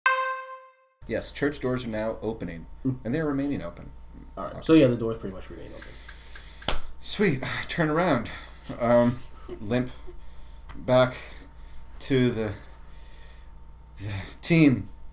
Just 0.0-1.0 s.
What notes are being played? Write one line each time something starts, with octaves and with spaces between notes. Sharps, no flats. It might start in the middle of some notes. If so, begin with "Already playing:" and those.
C5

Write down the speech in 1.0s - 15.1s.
Yes, church doors are now opening, and they're remaining open. All right. So yeah, the doors pretty much remain open. Sweet. Turn around. Um, limp back to the, the team.